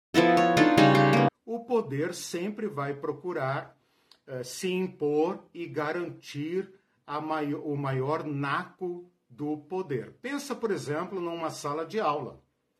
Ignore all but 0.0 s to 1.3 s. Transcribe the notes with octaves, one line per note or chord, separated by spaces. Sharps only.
F3 B3 E4 A4
C#5
D4 D#4 F4 A4
C#3 G3 C#4 D#4
G4
A#3 B3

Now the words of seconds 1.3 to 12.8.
o poder sempre vai procurar uh, se impor e garantir maior, o maior naco do poder. Pensa, por exemplo, numa sala de aula,